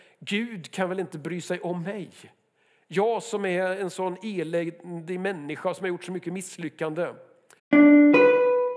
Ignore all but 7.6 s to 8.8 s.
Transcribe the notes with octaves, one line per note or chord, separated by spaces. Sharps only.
D4
B4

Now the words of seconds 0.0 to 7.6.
Gud kan väl inte bry sig om mig? Jag som är en sån eländig människa som har gjort så mycket misslyckande.